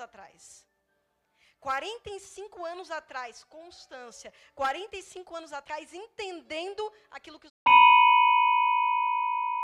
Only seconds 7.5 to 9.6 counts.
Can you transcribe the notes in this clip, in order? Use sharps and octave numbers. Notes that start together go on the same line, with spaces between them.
A#5 B5 C#7 D#7 F#7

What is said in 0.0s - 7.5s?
atrás. 45 anos atrás, constância. 45 anos atrás, entendendo aquilo que o